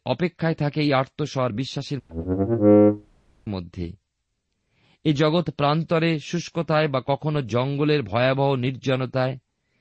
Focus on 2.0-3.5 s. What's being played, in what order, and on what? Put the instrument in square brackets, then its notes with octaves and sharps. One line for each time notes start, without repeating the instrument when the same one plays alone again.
[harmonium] E2
F#2
G2
A#2
G#2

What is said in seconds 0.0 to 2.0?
অপেক্ষায় থাকে এই আর্তস্বর বিশ্বাসের